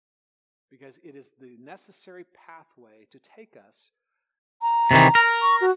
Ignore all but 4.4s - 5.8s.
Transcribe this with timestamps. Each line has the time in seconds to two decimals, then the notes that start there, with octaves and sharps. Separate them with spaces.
4.62 A#5
4.91 C3 D#3 E3
5.15 A#4
5.42 C#6
5.61 F#4